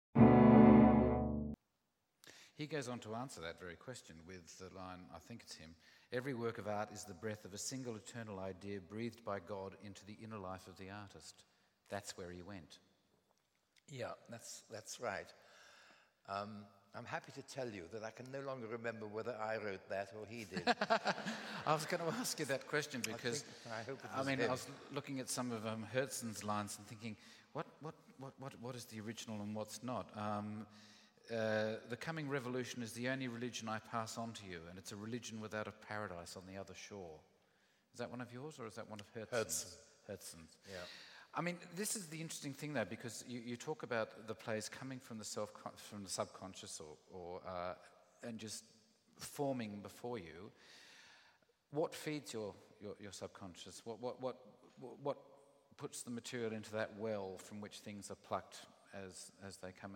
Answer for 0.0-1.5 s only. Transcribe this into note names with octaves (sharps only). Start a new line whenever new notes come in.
D2 B2